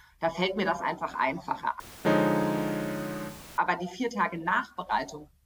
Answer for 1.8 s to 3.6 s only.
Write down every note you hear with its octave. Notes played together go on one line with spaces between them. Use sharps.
D3 F3 G#3 D#4 C#5